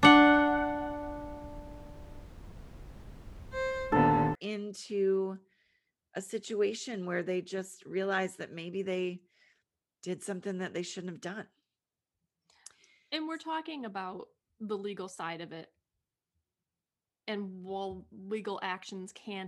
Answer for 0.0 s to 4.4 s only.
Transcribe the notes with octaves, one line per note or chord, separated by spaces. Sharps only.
D4 F#5
C5
D#2 A#2 D3 B3 A4